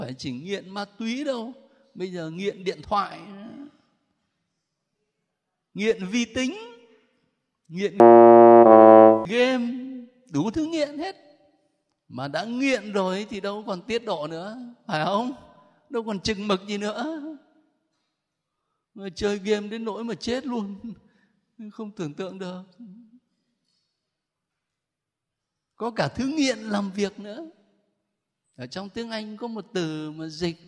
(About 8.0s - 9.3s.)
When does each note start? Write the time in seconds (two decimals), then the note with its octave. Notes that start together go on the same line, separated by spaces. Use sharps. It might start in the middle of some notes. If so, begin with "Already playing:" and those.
Already playing: A#2
8.65 A2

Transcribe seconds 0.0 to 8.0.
phải chỉ nghiện ma túy đâu, bây giờ nghiện điện thoại. Nghiện vi tính, nghiện